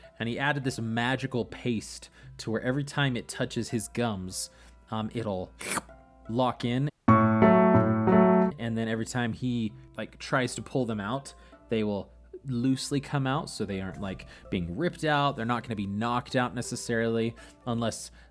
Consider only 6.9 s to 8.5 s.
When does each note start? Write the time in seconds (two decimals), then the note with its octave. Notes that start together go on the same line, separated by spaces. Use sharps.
7.08 A2 C#6
7.42 F#3 A3
7.74 A2
8.07 F#3 A3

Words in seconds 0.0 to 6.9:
And he added this magical paste to where every time it touches his gums, um, it'll lock in.